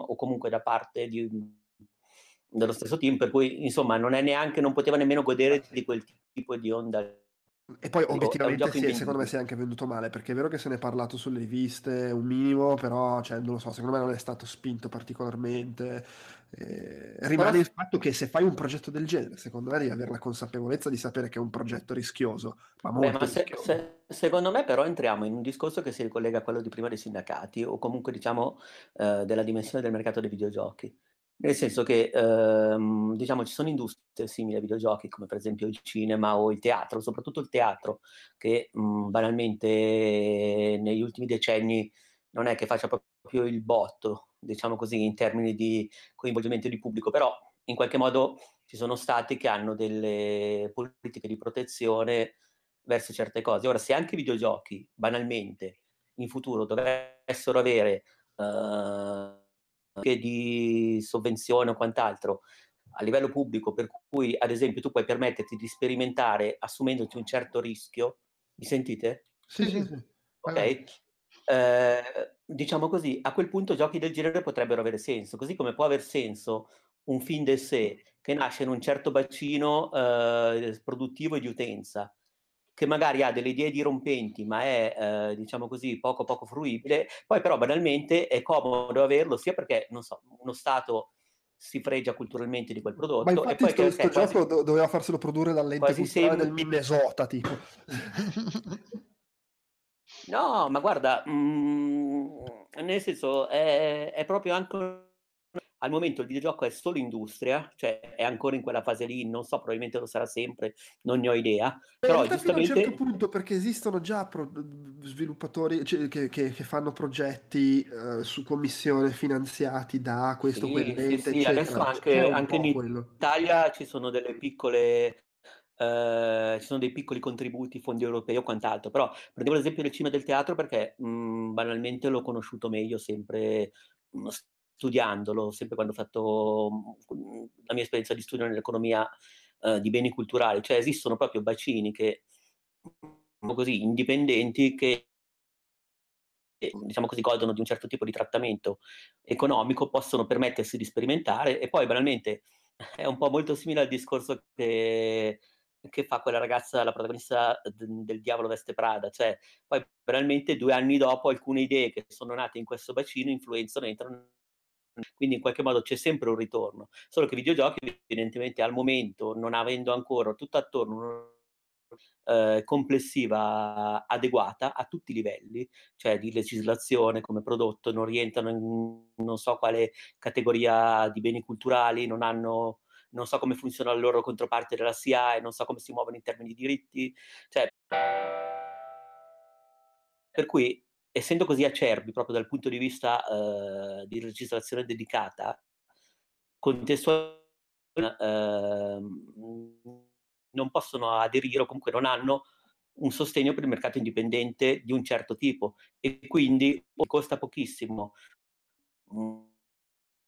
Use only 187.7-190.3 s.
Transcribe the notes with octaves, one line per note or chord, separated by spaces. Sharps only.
B4 D5 E5 G5